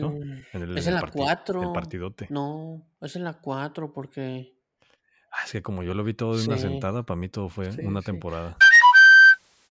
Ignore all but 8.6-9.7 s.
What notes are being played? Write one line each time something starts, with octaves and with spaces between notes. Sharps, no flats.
G6
A#6
B5
G6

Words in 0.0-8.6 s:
¿No? En el, Es en en el la parti- el 4. partidote. No, es en la 4 porque. Ah, es que como yo lo vi todo de una Sí. sentada, para mí todo fue Sí, una sí. temporada.